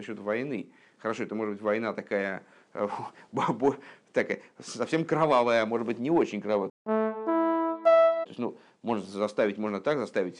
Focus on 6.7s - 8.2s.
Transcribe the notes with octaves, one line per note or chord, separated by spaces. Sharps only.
A3
E4
E5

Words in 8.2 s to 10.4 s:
То есть, ну, можно заставить, можно так заставить,